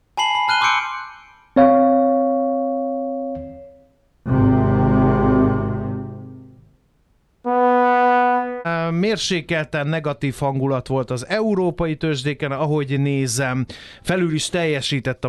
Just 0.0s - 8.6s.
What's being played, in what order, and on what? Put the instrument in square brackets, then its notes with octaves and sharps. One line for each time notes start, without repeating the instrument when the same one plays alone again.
[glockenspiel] G#5 A5 B5 C7 F#7
B5
A5 F6 F#6 D#7 G7
C6 D6 E6 G6 C#7 D7
[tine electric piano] C4 C#5 F5
[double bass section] G#1 C3
[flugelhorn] B3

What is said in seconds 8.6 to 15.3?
mérsékelten negatív hangulat volt az európai tőzsdéken, ahogy nézem, felül is teljesített a